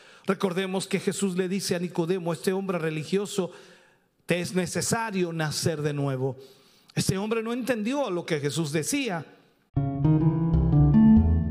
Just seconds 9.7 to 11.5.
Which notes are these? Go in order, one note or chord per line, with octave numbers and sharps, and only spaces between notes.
C#3
D#3
E3
C2
D3
A3
E2